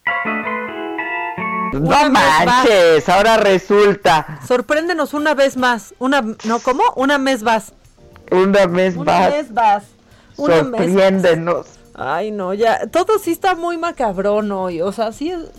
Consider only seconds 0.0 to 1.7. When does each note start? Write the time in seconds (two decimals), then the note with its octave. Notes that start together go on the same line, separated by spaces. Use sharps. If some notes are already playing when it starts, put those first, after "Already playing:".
0.07 C5 C#5 F5 B5
0.25 A3 D4 F#4 D#5 E5
0.43 A3 B4 C6
0.68 E4 F#4 G#4
0.98 F4 A#4 A5 B5
1.38 F#3 A3 C#6